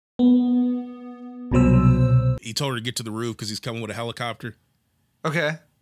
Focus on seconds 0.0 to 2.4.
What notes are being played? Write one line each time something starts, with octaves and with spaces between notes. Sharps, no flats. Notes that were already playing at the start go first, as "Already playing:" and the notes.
B3
C2 B2 F#3 C5 E6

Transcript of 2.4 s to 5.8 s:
He told her to get to the roof because he's coming with a helicopter, Okay.